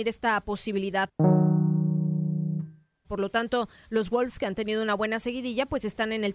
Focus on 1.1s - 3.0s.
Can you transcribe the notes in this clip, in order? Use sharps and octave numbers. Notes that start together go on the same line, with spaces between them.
D#3 F#3